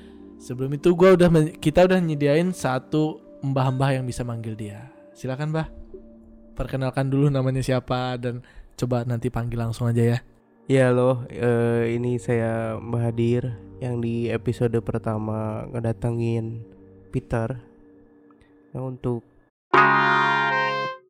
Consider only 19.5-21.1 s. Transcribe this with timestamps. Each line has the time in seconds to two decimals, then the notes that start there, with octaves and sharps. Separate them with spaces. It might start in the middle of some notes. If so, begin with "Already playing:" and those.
19.74 C#3 G#3 F4 F#4 G5 A#5 D#6
20.51 C5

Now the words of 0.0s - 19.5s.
sebelum itu gua udah kita udah nyediain satu mbah-mbah yang bisa manggil dia. Silakan, Mbah. Perkenalkan dulu namanya siapa dan coba nanti panggil langsung aja ya. Ya loh, eh, ini saya Mbak Hadir yang di episode pertama ngedatengin Peter. Nah untuk